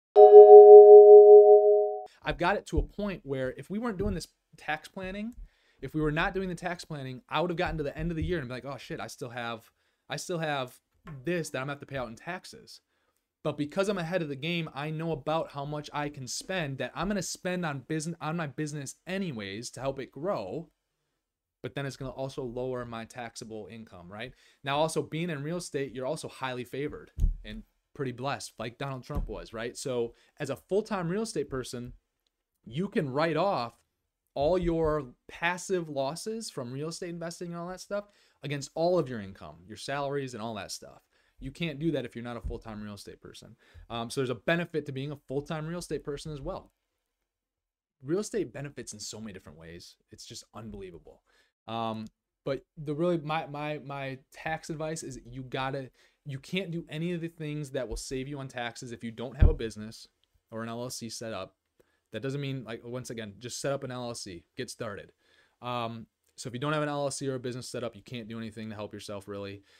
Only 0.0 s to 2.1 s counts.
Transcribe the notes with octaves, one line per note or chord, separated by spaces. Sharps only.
G#4 D#5 F#5